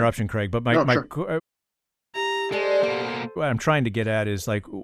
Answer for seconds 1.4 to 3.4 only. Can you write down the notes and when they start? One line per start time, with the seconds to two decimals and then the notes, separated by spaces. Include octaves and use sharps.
2.15 E4 G4 A#5
2.52 G#3 A4 C5 D5 A5
2.83 B2 A#3 F#4